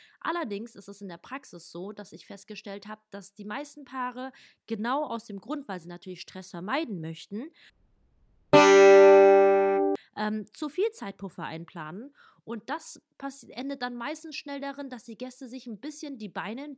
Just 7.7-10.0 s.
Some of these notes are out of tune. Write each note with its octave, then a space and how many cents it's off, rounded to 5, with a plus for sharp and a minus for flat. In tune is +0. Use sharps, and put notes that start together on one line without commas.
G3 +0 D4 +0